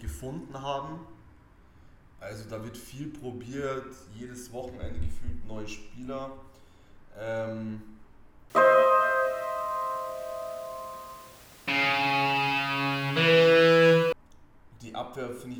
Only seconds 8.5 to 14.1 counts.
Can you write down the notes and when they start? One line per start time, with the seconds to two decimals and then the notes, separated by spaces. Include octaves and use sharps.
8.55 C5 D#5 E5
11.68 C#3
13.16 E3 B4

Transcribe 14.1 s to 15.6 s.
die Abwehr finde